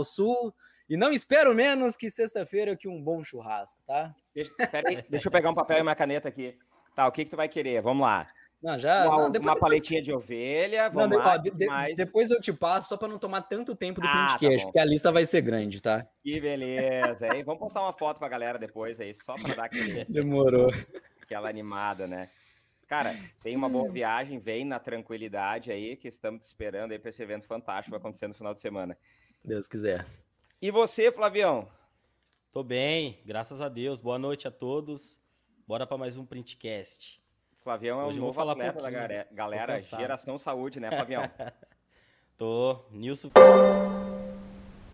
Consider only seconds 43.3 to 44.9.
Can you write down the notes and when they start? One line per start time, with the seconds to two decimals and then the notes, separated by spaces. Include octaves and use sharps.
43.36 G3 C5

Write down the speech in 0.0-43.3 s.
sul. E não espero menos que sexta-feira que um bom churrasco, tá? Deixa, aí, deixa eu pegar um papel e uma caneta aqui. Tá, o que, que tu vai querer? Vamos lá. Não, já. Uma, não, uma depois, paletinha de ovelha. Vamos não, lá, de, de, depois eu te passo só para não tomar tanto tempo do ah, tá porque a lista vai ser grande, tá? Que beleza. aí, vamos postar uma foto pra galera depois aí, só para dar aquele. Demorou. Aquela animada, né? Cara, tem uma boa viagem, vem na tranquilidade aí, que estamos esperando aí para esse evento fantástico vai acontecer no final de semana. Deus quiser. E você, Flavião? Tô bem, graças a Deus. Boa noite a todos. Bora para mais um Printcast. Flavião é o novo falar atleta da galera, geração saúde, né, Flavião? Tô. Nilson